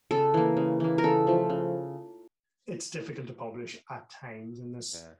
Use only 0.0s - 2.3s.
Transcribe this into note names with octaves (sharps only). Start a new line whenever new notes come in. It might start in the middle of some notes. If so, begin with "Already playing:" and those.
C#3 A4
E3 A#3
C#3
E3 A#3
A#4
C#3 A4
F3 A3
C#3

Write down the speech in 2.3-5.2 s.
it's difficult to publish at times in this yeah.